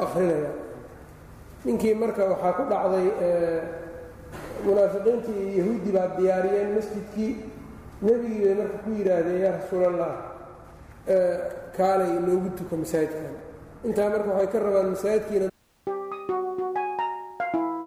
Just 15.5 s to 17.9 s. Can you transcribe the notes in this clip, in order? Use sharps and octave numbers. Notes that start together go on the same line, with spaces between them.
G4
D#6
F#4
F#4
G#5
A#5
F5
E4